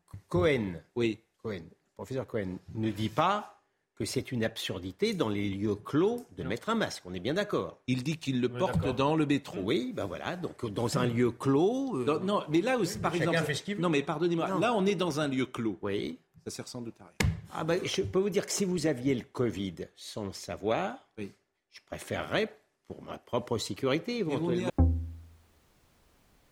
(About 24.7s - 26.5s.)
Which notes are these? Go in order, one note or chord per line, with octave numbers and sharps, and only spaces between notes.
E2 C4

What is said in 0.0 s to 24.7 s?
Cohen, Oui. Cohen, professeur Cohen, ne dit pas que c'est une absurdité dans les lieux clos de mettre un masque. On est bien d'accord. Il dit qu'il le porte dans le métro. Oui, ben voilà. Donc dans un lieu clos. euh, Dans- non, mais là aussi, par exemple. fait ce qu'il veut. Non, mais pardonnez-moi. Non. Là, on est dans un lieu clos. Oui. Ça sert sans doute à rien. Ah ben, je peux vous dire que si vous aviez le Covid sans le savoir, Oui. je préférerais pour ma propre sécurité Mais on est éventuellement.